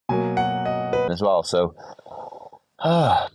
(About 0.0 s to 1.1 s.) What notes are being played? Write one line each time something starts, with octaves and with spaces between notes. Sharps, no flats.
B2 F#3 A#3 G#5
F#5
D#5
B4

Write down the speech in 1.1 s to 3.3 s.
as well. So, ah,